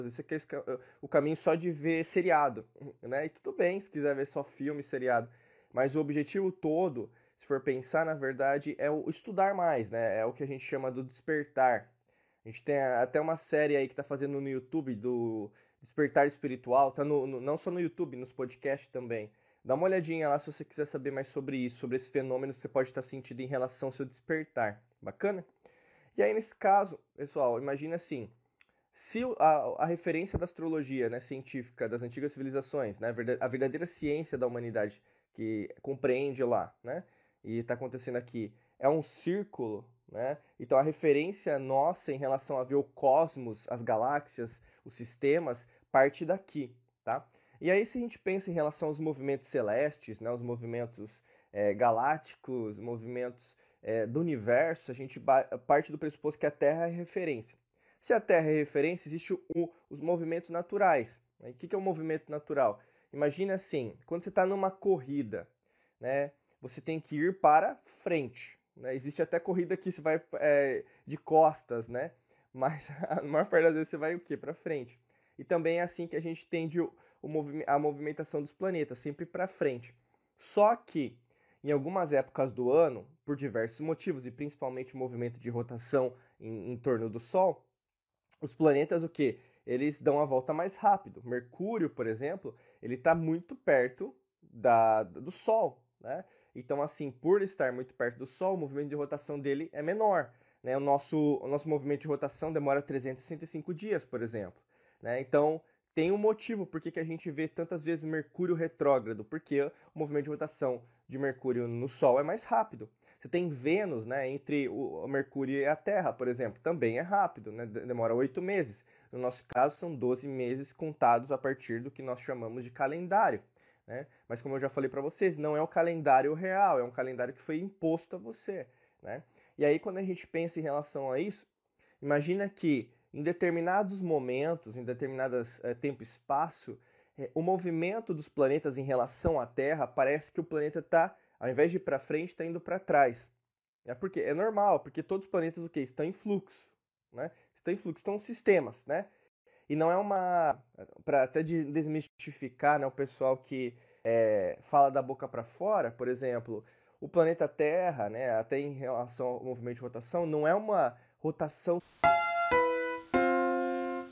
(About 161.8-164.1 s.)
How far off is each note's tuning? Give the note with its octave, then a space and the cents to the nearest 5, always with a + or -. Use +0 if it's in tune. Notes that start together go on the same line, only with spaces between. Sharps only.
F5 -30 G#5 +30
E4 +0 B4 +0
C4 +15 F4 +15